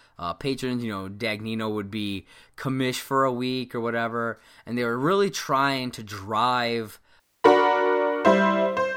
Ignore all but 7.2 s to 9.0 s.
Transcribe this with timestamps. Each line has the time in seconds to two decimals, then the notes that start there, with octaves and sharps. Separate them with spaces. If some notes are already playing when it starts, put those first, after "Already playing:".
7.44 D4 F#4 A#4 B5
8.25 G3 E4 C5
8.77 C5